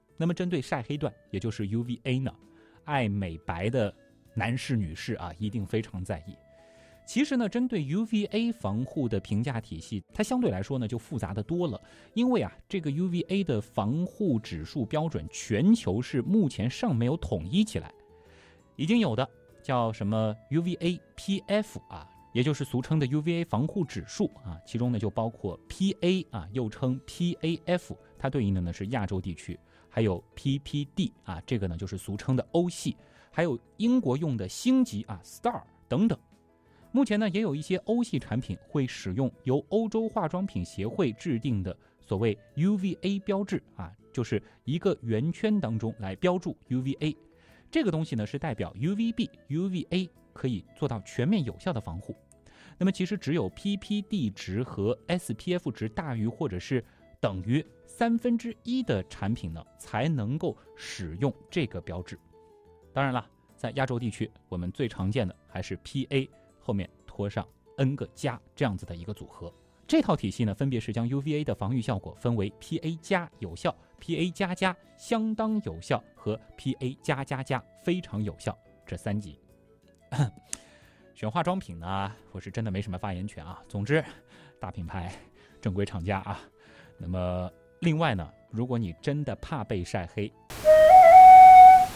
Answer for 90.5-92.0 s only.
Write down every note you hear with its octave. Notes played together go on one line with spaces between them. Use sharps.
D#5
F#5
E5
F#5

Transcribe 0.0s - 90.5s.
那么针对晒黑段，也就是 UVA 呢？爱美白的男士、女士啊，一定非常在意。其实呢，针对 UVA 防护的评价体系，它相对来说呢就复杂的多了。因为啊，这个 UVA 的防护指数标准，全球是目前尚没有统一起来。已经有的 叫什么 UVA PF 啊，也就是俗称的 UVA 防护指数啊，其中呢就包括 PA 啊，又称 PAF，它对应的呢是亚洲地区，还有 PPD 啊，这个呢就是俗称的欧系，还有英国用的星级啊 Star 等等。目前呢，也有一些欧系产品会使用由欧洲化妆品协会制定的所谓 UVA 标志啊，就是一个圆圈当中来标注 UVA，这个东西呢是代表 UVB、UVA 可以做到全面有效的防护。那么其实只有 PPD 值和 SPF 值大于或者是 等于三分之一的产品呢，才能够使用这个标志。当然了，在亚洲地区，我们最常见的还是 PA。后面拖上 n 个加这样子的一个组合，这套体系呢，分别是将 UVA 的防御效果分为 PA 加有效、PA 加加相当有效和 PA 加加加非常有效这三级。选化妆品呢，我是真的没什么发言权啊。总之，大品牌、正规厂家啊。那么另外呢，如果你真的怕被晒黑